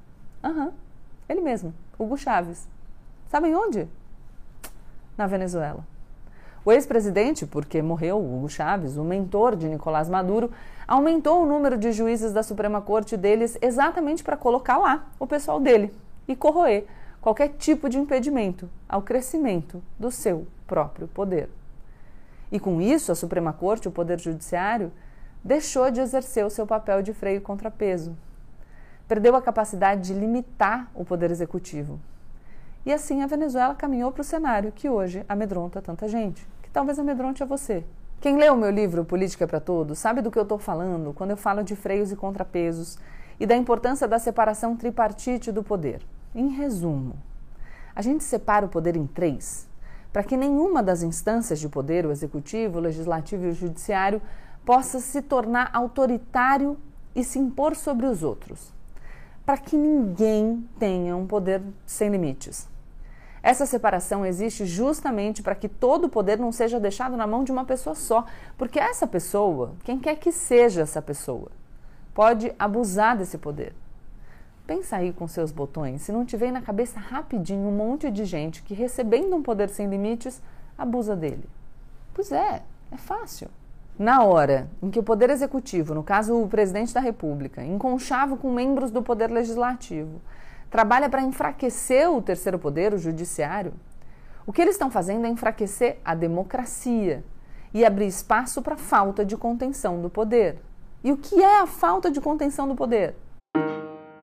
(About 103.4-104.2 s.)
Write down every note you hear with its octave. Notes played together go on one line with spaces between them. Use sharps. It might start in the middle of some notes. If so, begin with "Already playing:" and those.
D#3